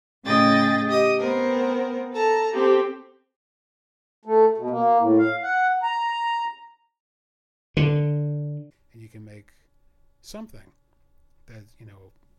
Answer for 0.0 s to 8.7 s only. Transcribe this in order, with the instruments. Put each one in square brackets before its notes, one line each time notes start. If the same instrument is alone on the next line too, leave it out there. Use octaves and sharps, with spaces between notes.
[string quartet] A2 C#3 G#4 D#5 G5 A6
G4 D#5 D#6
B3 C4 A#4
A4 A5 A#5
C4 G4 A4
[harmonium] A3
B2
A#3
A2
F5
F#5
A#5
[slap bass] D3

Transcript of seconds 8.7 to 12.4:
and you can make something that you know